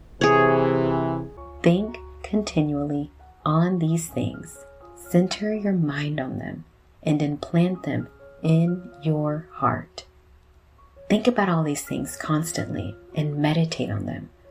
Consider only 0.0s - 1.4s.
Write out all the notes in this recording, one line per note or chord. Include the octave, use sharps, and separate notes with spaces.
C3 E3 G#4 C#5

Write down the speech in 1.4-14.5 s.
think continually on these things. Center your mind on them and implant them in your heart. Think about all these things constantly and meditate on them.